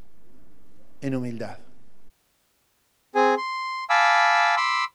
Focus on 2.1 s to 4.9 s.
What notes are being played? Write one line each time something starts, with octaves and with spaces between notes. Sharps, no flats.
C4 G#4 G#5
C6
F5 G#5 A5 B5 D6 E6
B5 C6 D6 E6